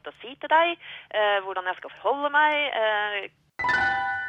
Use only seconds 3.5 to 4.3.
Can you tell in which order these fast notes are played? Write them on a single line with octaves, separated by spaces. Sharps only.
B6 B5 A6 F#6 G5